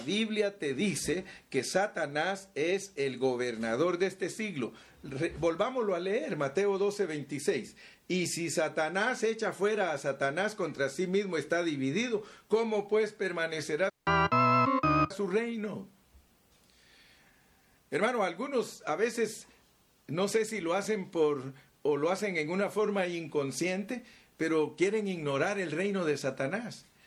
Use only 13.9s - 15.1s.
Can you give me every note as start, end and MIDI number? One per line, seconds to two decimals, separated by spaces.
14.07 14.26 40
14.07 14.26 67
14.07 14.26 74
14.07 14.26 83
14.07 14.26 89
14.32 14.65 47
14.32 14.65 76
14.32 14.65 84
14.32 14.65 88
14.66 14.79 60
14.66 14.79 61
14.83 15.04 38
14.83 15.04 63
14.83 15.04 87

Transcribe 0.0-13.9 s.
Biblia te dice que Satanás es el gobernador de este siglo. volvámoslo a leer, Mateo 12, 26. Y si Satanás echa fuera a Satanás contra sí mismo está dividido, ¿cómo pues permanecerá